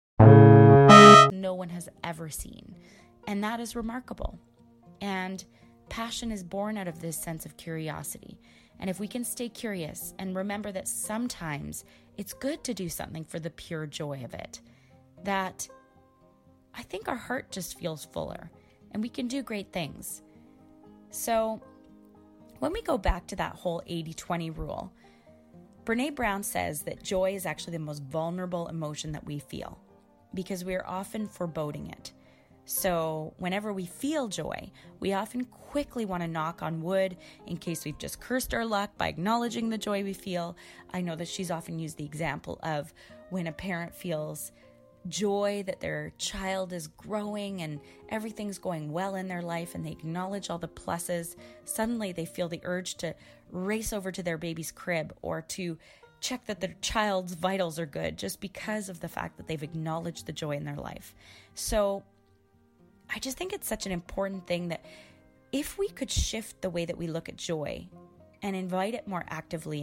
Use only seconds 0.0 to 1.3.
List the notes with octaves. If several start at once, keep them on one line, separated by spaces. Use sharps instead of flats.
A2 C#3
G#3 D#5 E5